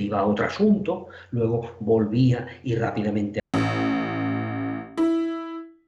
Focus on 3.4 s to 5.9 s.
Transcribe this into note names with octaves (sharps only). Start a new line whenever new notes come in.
A1
E4